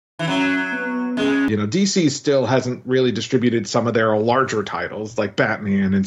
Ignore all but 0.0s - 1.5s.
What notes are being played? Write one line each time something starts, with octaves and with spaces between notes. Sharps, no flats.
E3
F#3 C#4
B3
G#3 C#4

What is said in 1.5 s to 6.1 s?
You know, DC still hasn't really distributed some of their larger titles like Batman and